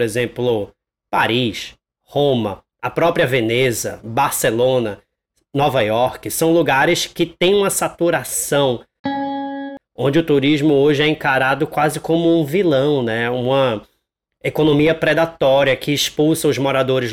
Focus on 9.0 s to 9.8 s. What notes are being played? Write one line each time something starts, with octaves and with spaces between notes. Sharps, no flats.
C#4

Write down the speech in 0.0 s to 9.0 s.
exemplo Paris, Roma, a própria Veneza, Barcelona, Nova York, são lugares que têm uma saturação